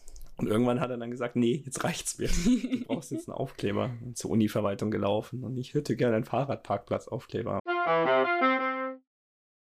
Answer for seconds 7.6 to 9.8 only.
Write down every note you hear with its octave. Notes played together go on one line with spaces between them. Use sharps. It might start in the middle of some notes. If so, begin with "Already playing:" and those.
F4
E3
C3
F4
C4
C4